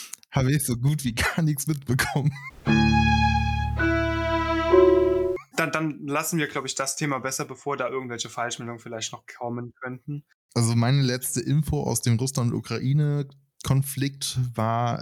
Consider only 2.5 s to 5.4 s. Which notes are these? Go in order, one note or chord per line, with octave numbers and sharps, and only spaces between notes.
D2 A2 G#5
E4 F#6
F4 F#4 C#5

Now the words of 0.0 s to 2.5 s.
habe ich so gut wie gar nichts mitbekommen.